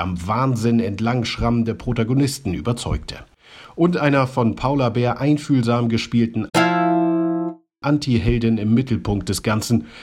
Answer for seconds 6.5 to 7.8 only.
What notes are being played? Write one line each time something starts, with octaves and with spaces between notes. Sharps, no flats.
F3 E4 F5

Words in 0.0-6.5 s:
am Wahnsinn entlang schrammende Protagonisten überzeugte und einer von Paula Bär einfühlsam gespielten